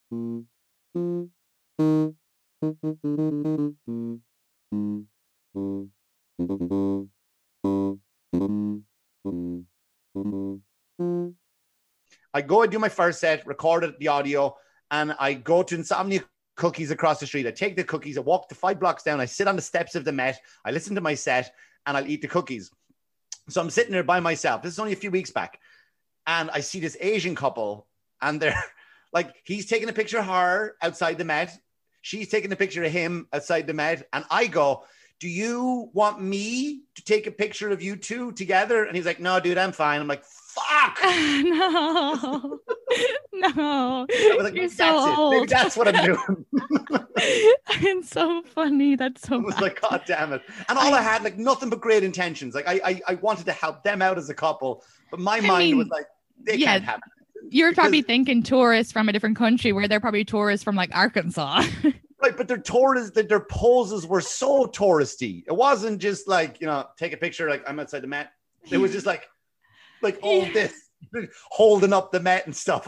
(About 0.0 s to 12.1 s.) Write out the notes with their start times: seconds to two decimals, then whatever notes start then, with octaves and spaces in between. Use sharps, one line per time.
0.12 A#2
0.95 F3
1.79 D#3
2.62 D#3
2.83 D#3
3.04 D3
3.17 D#3
3.31 D3
3.44 D#3
3.58 D3
3.87 A#2
4.72 G#2
5.55 G2
6.39 F2
6.49 G2
6.60 F2
6.70 G2
7.64 G2
8.33 F2
8.40 G2
8.48 G#2
9.25 G2
9.31 F2
10.15 G2
10.24 G#2
10.32 G2
10.99 F3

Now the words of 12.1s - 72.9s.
I go and do my first set, recorded the audio, and I go to Insomnia Cookies across the street. I take the cookies, I walk the five blocks down, I sit on the steps of the Met, I listen to my set, and I'll eat the cookies. So I'm sitting there by myself. This is only a few weeks back, and I see this Asian couple, and they're like, he's taking a picture of her outside the Met. She's taking a picture of him outside the Met. And I go, Do you want me to take a picture of you two together? And he's like, No, dude, I'm fine. I'm like, Fuck. no, no, I like, you're "Maybe so that's it. Maybe old. that's what I'm doing. it's so funny. That's so I was bad. like, God damn it. And all I, had, like, nothing but great intentions. Like, I, I, I wanted to help them out as a couple, but my mind mean, was like, They yeah, can't have it. You're probably thinking tourists from a different country where they're probably tourists from like Arkansas. Right, but their tours, their, their poses were so touristy. It wasn't just like you know, take a picture like I'm outside the Met. It was just like, like all Yeah. this, holding up the Met and stuff.